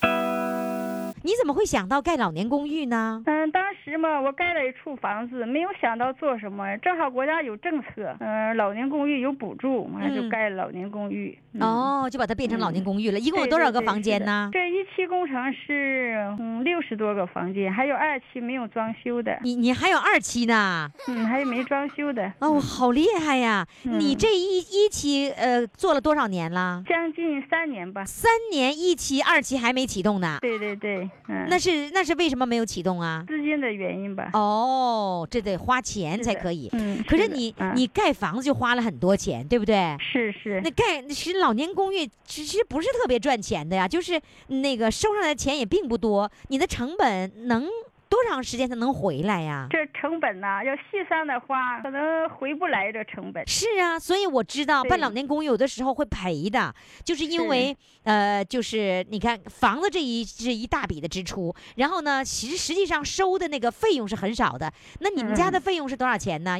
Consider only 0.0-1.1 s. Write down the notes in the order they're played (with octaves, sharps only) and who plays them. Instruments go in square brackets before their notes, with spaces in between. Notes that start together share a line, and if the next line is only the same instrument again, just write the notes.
[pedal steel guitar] G3 B3 E4 E5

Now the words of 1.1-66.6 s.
你怎么？怎么会想到盖老年公寓呢？嗯，当时嘛，我盖了一处房子，没有想到做什么。正好国家有政策，嗯，老年公寓有补助，完就盖老年公寓。哦，就把它变成老年公寓了。一共有多少个房间呢？这一期工程是嗯六十多个房间，还有二期没有装修的。你你还有二期呢？嗯，还有没装修的。哦，好厉害呀！你这一一期呃做了多少年了？将近三年吧。三年一期，二期还没启动呢。对对对。那是那是为什么没有启动啊？资金的原因吧。哦，这得花钱才可以。嗯。可是你你盖房子就花了很多钱，对不对？是是。那盖其实老年公寓其实不是特别赚钱的呀，就是那个收上来的钱也并不多，你的成本能。多长时间才能回来呀？这成本呐，要细算的话，可能回不来这成本。是啊，所以我知道办老年公寓有的时候会赔的，就是因为呃，就是你看房子这一这一大笔的支出，然后呢，其实实际上收的那个费用是很少的。那你们家的费用是多少钱呢？